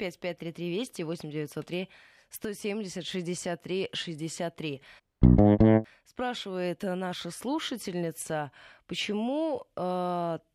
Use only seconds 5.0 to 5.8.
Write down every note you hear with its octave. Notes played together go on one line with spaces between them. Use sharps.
B1
G#2
A2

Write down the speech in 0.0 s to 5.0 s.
5533 Вести, 8903 170 63 63.